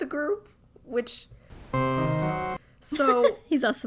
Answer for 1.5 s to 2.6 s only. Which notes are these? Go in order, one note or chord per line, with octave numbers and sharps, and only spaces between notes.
C3 C5
D#3
F#3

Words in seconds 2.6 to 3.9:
so He's also